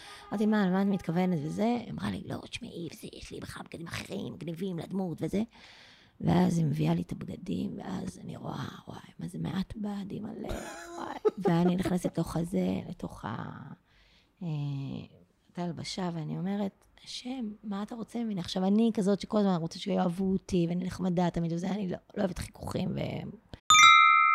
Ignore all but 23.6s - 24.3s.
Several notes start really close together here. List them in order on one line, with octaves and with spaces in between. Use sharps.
D#6 D7 C7 E6